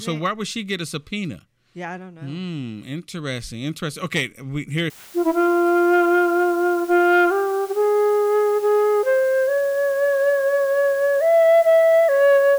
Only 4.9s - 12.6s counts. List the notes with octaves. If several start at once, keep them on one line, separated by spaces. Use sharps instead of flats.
F4
E4
F4
F4
G4
G4
G#4
G#4
C5
C#5
E5
E5
C#5